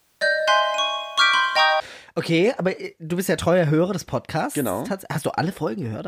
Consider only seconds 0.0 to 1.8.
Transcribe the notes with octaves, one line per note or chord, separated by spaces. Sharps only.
D5 D#5 G6
E5 G#5 C6 F#6 G6 C7
C#6 D#7
C#6 D6 F6 G6 B6 D7
B5 C6 G6
D#5 G5 A#5 C#6 D#6 G6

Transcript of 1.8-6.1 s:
Okay, aber äh, du bist ja treuer Hörer des Podcasts. Genau. Hast du alle Folgen gehört?